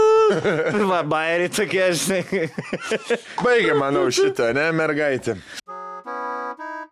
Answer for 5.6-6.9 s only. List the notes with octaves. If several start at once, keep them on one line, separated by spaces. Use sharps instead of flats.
F#3 G#4
B3 C#4 E4
D#4 E4